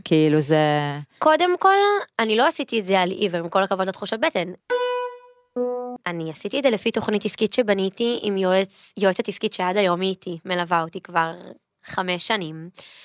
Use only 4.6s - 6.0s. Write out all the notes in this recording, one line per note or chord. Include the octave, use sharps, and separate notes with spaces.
B4
B3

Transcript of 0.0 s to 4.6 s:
כאילו זה... קודם כל, אני לא עשיתי את זה על עיוור, עם כל הכבוד לתחושות בטן.